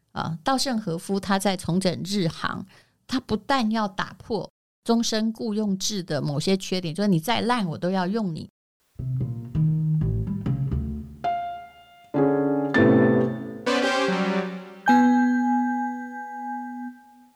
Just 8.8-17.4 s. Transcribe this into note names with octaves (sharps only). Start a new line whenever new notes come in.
C3
A#2
D#3
A1
G3
C#3
D2
F5
D3 C#4 G#4
A1 A2 C3 A3 B3 A6
B3 C#4 B4 C5 D5
C#4 G4 C5
F#3 G3
B3 G#5 G6